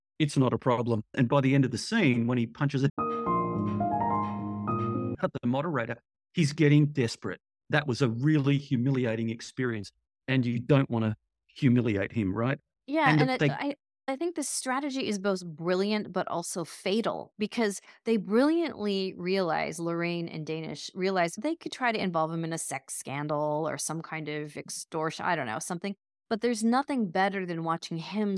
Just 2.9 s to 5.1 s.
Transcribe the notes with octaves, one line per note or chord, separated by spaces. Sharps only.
A#3 D#6
A#1 C6
G#2
G#2 F5
G#5
A#5
G#2 C6
G#2
A#2 D#6
C4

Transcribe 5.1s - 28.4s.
out the moderator, he's getting desperate. That was a really humiliating experience. And you don't want to humiliate him, right? Yeah. And, and it, they, I, I think the strategy is both brilliant but also fatal because they brilliantly realize Lorraine and Danish realize they could try to involve him in a sex scandal or some kind of extortion. I don't know, something. But there's nothing better than watching him